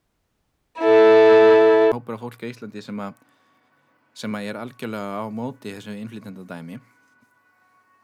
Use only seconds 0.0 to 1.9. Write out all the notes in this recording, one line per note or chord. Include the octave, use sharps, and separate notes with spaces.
E4 A4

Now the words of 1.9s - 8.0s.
hópur af fólki á Íslandi sem að sem að er algjörlega á móti þessu innflytjanda dæmi